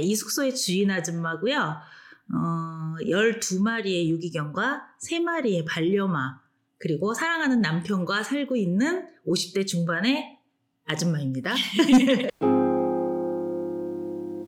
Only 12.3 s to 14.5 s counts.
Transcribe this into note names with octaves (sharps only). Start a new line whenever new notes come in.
G#2 F3 C4 G#4